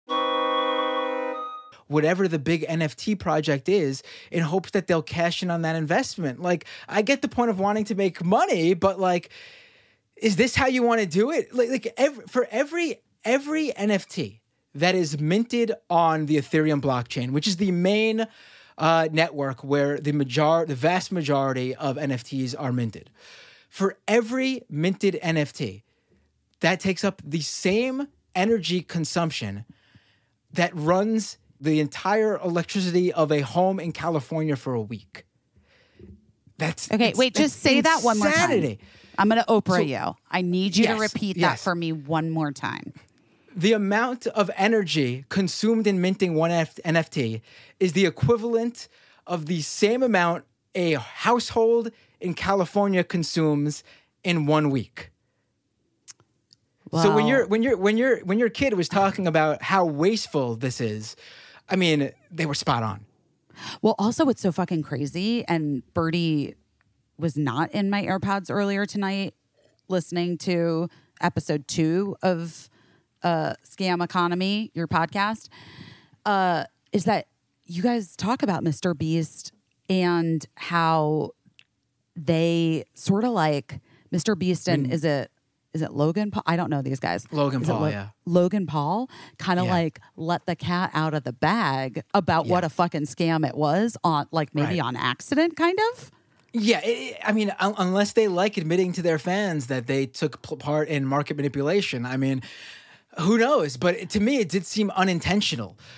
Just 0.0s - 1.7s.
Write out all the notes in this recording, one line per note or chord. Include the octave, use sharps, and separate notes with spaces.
C4 D#4 B4 C#6
D#6